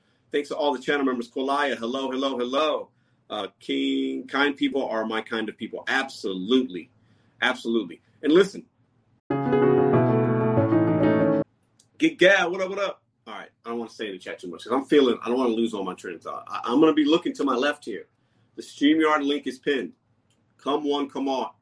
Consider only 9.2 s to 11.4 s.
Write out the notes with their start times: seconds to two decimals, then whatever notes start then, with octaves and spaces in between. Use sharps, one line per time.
9.30 C#3 G#4
9.46 B3
9.53 G#4
9.61 C#3 F#4
9.78 C#3
9.93 B2 E4
10.09 A3
10.25 A3
10.41 A3
10.57 A2 C#4
10.72 E3 D#4
10.87 E3 D#4
11.00 C#4
11.03 A3 D#4
11.19 D#3 C#4